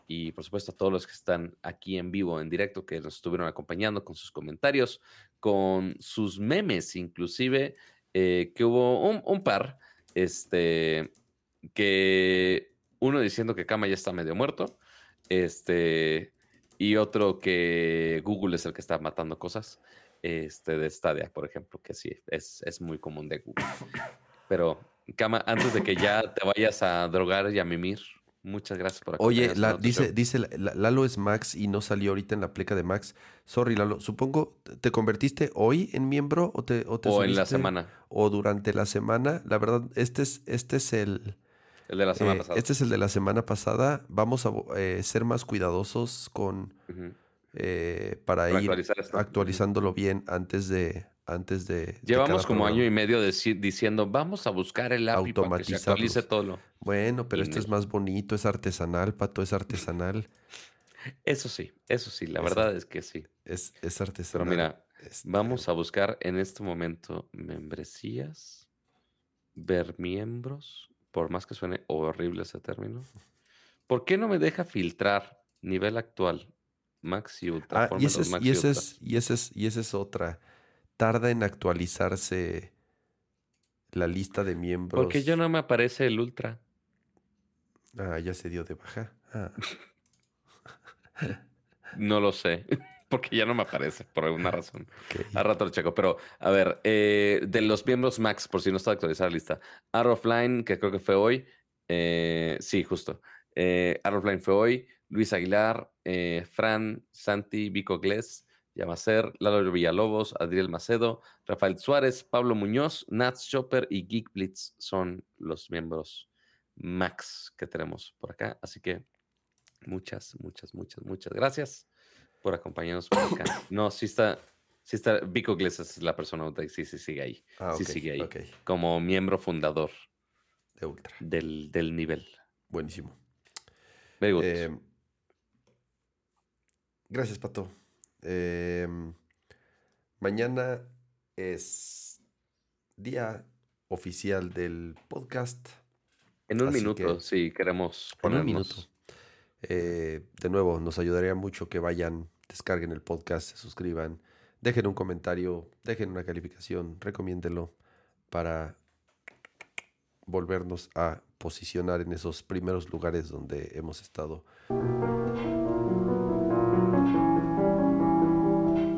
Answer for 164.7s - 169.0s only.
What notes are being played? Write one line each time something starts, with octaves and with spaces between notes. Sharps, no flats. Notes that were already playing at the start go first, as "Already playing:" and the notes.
Already playing: B2 A#3 E4 G4
B2
A#3
B3
E4
A#2
F#3
B3
E4
A#2
F#3
C#4
E3
E3
G3
C#4
E3
E3
G3
E4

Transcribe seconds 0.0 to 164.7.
y por supuesto a todos los que están aquí en vivo, en directo, que nos estuvieron acompañando con sus comentarios, con sus memes, inclusive, eh, que hubo un, par, este, que uno diciendo que Kama ya está medio muerto, este, y otro que Google es el que está matando cosas, este, de Stadia, por ejemplo, que sí, es, es muy común de Google. Pero, Kama, antes de que ya te vayas a drogar y a mimir, Muchas gracias por Oye, dice, dice Lalo es Max y no salió ahorita en la pleca de Max. Sorry, Lalo. Supongo, ¿te convertiste hoy en miembro o te O, en la semana. O durante la semana. La verdad, este es, este es el. El de la semana eh, pasada. Este es el de la semana pasada. Vamos a eh, ser más cuidadosos con. Eh, para, ir actualizándolo bien antes de, antes de... Llevamos como año y medio diciendo, vamos a buscar el API para que se actualice todo. Bueno, pero esto es más bonito, es artesanal, Pato, es artesanal. Eso sí, eso sí, la verdad es que sí. Es, es artesanal. Pero mira, este, vamos a buscar en este momento membresías, ver miembros, por más que suene horrible ese término. ¿Por qué no me deja filtrar nivel actual? Max y Ultra. Ah, y, ese es, y, ese es, y, ese es, y esa es otra tarda en actualizarse la lista de miembros. Porque ya no me aparece el Ultra. Ah, ya se dio de baja. Ah. no lo sé. Porque ya no me aparece, por alguna razón. A rato lo checo. Pero, a ver, eh, de los miembros Max, por si no está actualizada la lista. Offline, que creo que fue hoy. Eh, sí, justo. Eh, Offline fue hoy. Luis Aguilar, eh, Fran, Santi, Vico Gles, Yamacer, Lalo Villalobos, Adriel Macedo, Rafael Suárez, Pablo Muñoz, Nats Chopper y Geek Blitz son los miembros max que tenemos por acá. Así que muchas, muchas, muchas, muchas gracias por acompañarnos por acá. No, sí está, sí está, Vico Iglesias es la persona, sí, sí sigue ahí. Ah, sí sigue ahí. Como miembro fundador de Ultra. Del, del nivel. Buenísimo. Very good. Eh, gracias, Pato. Em, mañana es día oficial del podcast. En un minuto, si queremos ponernos. En un minuto. Eh, de nuevo, nos ayudaría mucho que vayan, descarguen el podcast, se suscriban, dejen un comentario, dejen una calificación, recomiéndelo para volvernos a posicionar en esos primeros lugares donde hemos estado